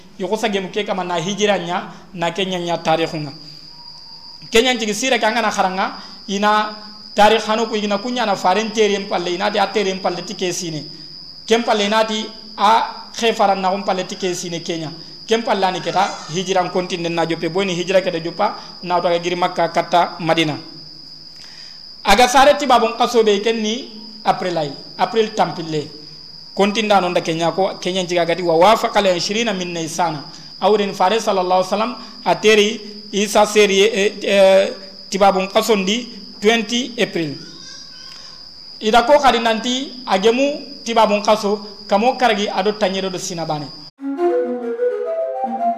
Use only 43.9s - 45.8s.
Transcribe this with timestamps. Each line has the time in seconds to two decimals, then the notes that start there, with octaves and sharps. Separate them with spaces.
44.00 C#4
44.16 F4
44.30 B4
44.43 B3
44.61 A#4
44.77 B4
44.90 G#4
45.06 E5
45.20 C5
45.34 G5
45.45 A#3
45.59 F5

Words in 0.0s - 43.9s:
yoko sage mu ke kama na hijira nya na kenya nya tarikhu nga. Kenya ci sira ka ngana kharanga ina tarikh hanu ko ina kunya na faren terem palle ina de aterem palle tike sine kem palle nati a khefaran na um palle tike sine kenya. Kem pallani keta hijiran kontinde na joppe boni hijira kede joppa na to ga giri makka katta madina. Aga sare tibabon kasobe kenni après lay après tampille kontinda non da kenya ko kenya jiga gati wa wafaqa al 20 min nisan awren fare sallallahu alaihi wasallam ateri isa seri e, e, tibabun qasondi 20 april. Ida ko kadi nanti agemu tibabun qaso kamo karagi ado tanyero do sinabane